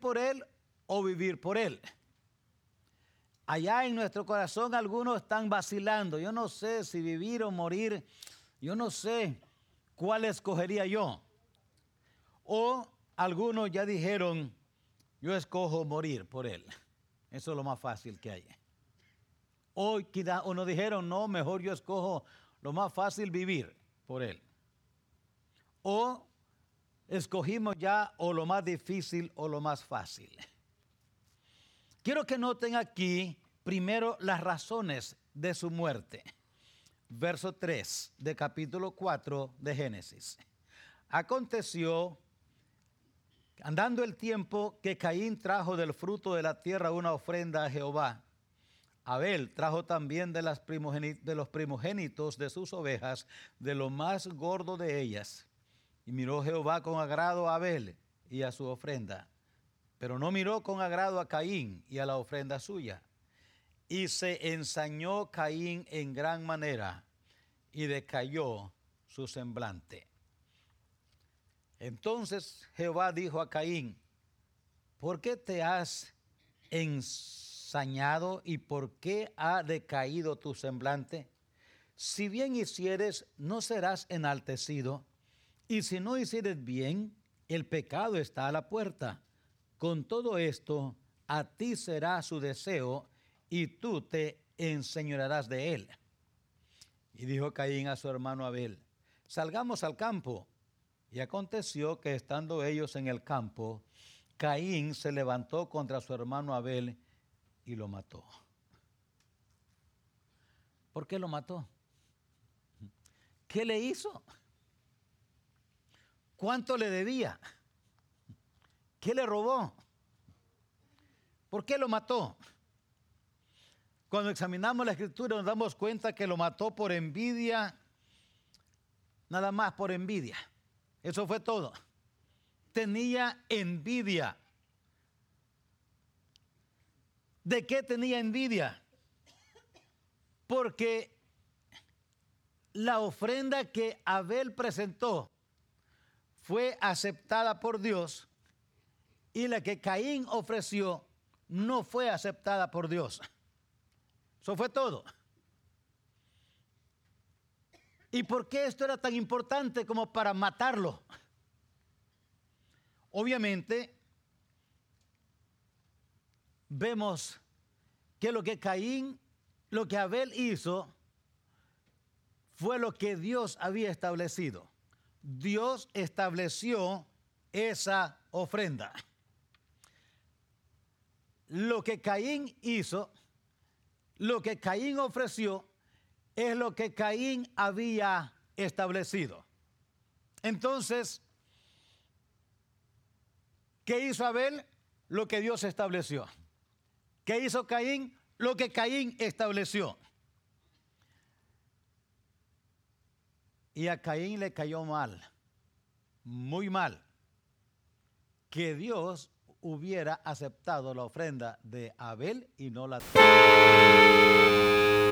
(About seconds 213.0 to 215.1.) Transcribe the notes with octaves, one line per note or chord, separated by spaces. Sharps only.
G#4 A4 C5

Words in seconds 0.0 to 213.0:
por Él o vivir por Él. Allá en nuestro corazón algunos están vacilando. Yo no sé si vivir o morir. Yo no sé cuál escogería yo. O algunos ya dijeron, yo escojo morir por él. Eso es lo más fácil que hay. Hoy quizá uno dijeron, no, mejor yo escojo lo más fácil vivir por él. O escogimos ya o lo más difícil o lo más fácil. Quiero que noten aquí primero las razones de su muerte. Verso 3 de capítulo 4 de Génesis. Aconteció Andando el tiempo que Caín trajo del fruto de la tierra una ofrenda a Jehová, Abel trajo también de, las de los primogénitos de sus ovejas, de lo más gordo de ellas. Y miró Jehová con agrado a Abel y a su ofrenda, pero no miró con agrado a Caín y a la ofrenda suya. Y se ensañó Caín en gran manera y decayó su semblante. Entonces Jehová dijo a Caín, ¿por qué te has ensañado y por qué ha decaído tu semblante? Si bien hicieres, no serás enaltecido, y si no hicieres bien, el pecado está a la puerta. Con todo esto, a ti será su deseo, y tú te enseñarás de él. Y dijo Caín a su hermano Abel, salgamos al campo. Y aconteció que estando ellos en el campo, Caín se levantó contra su hermano Abel y lo mató. ¿Por qué lo mató? ¿Qué le hizo? ¿Cuánto le debía? ¿Qué le robó? ¿Por qué lo mató? Cuando examinamos la escritura nos damos cuenta que lo mató por envidia, nada más por envidia. Eso fue todo. Tenía envidia. ¿De qué tenía envidia? Porque la ofrenda que Abel presentó fue aceptada por Dios y la que Caín ofreció no fue aceptada por Dios. Eso fue todo. ¿Y por qué esto era tan importante como para matarlo? Obviamente, vemos que lo que Caín, lo que Abel hizo, fue lo que Dios había establecido. Dios estableció esa ofrenda. Lo que Caín hizo lo que Caín ofreció es lo que Caín había establecido. Entonces, ¿qué hizo Abel? Lo que Dios estableció. ¿Qué hizo Caín? Lo que Caín estableció. Y a Caín le cayó mal, muy mal, que Dios hubiera aceptado la ofrenda de Abel y no la